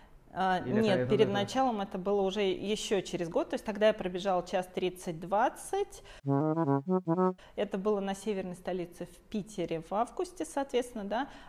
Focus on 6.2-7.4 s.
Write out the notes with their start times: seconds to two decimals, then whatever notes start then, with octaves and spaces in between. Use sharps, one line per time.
6.25 C#3
6.41 D#3
6.55 E3
6.66 C#3
6.86 F#3
7.06 E3
7.16 F#3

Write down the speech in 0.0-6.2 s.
А, нет, это, перед это... началом это было уже еще через год, то есть тогда я пробежала час 30-20,